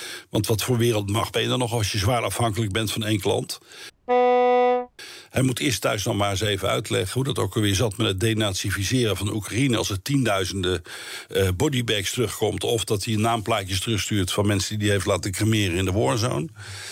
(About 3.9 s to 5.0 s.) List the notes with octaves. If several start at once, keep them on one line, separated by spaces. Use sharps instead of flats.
B3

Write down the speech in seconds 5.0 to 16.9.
Hij moet eerst thuis nog maar eens even uitleggen hoe dat ook alweer zat met het denazificeren van Oekraïne. Als er tienduizenden uh, bodybags terugkomt. Of dat hij naamplaatjes terugstuurt van mensen die hij heeft laten cremeren in de warzone.